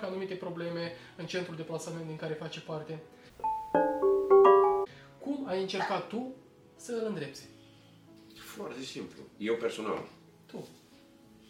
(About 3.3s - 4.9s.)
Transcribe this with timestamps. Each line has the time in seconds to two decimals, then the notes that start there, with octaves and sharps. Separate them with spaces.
3.40 A#4 A5
3.75 D4 D#4 A4 A#4 C5 D5
4.02 G4
4.30 G4 B4 G5 C#6
4.45 G4 G#4 D5 F5 B5 D6
4.64 G#5